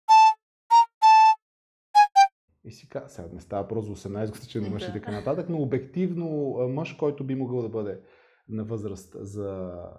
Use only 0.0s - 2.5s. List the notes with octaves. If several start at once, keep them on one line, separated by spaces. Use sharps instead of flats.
A5
A#5
A5
G#5
G5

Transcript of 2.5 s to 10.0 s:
И си казва, сега не става просто 18 годишен мъж и така нататък, но обективно мъж, който би могъл да бъде на възраст за